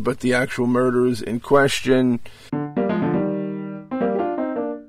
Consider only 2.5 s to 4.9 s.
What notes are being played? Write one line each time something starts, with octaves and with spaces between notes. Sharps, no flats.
D3
G3 A#3
F3 G#3
D3 F3
D#3 G3
C4
G3 A#3
G4
D4 F4
C4 D#4
A#3 D4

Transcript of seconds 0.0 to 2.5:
But the actual murders in question,